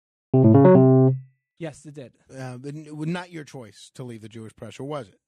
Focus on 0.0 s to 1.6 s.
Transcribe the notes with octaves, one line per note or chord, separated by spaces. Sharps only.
C3
A2
C#3
F#3
C3